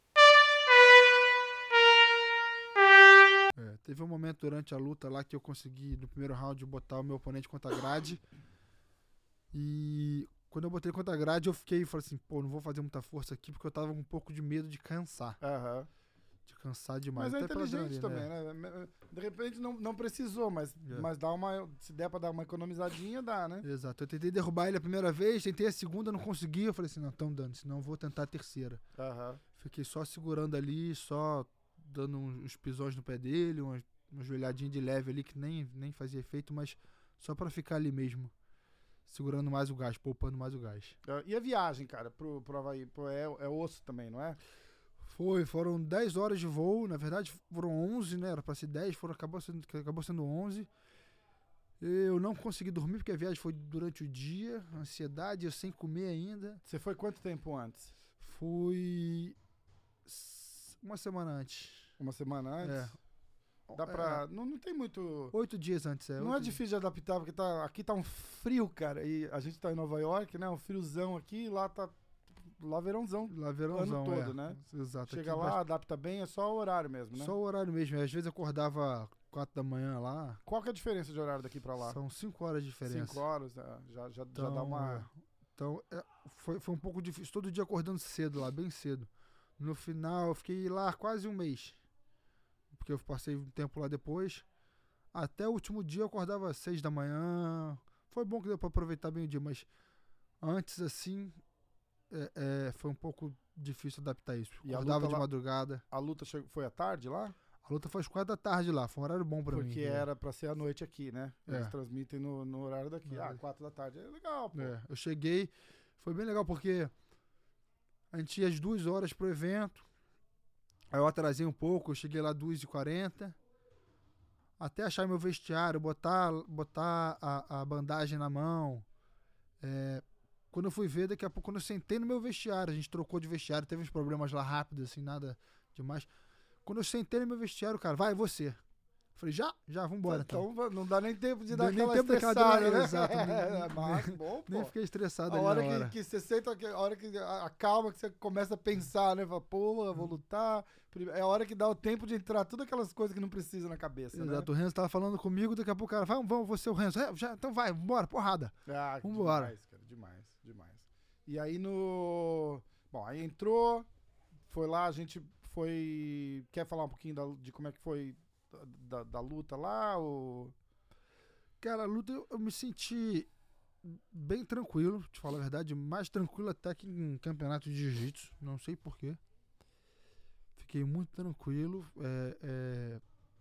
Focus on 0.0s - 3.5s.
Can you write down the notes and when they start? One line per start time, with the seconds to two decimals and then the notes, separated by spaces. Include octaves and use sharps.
0.17 D5
0.69 B4
1.73 A#4
2.77 G4